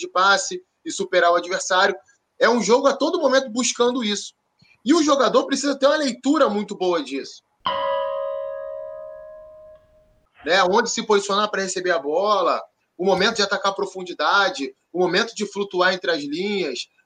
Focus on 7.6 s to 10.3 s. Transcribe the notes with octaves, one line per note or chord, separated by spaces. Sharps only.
C#5 D#5 B5 C6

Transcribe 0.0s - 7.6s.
de passe e superar o adversário. É um jogo a todo momento buscando isso. E o jogador precisa ter uma leitura muito boa disso.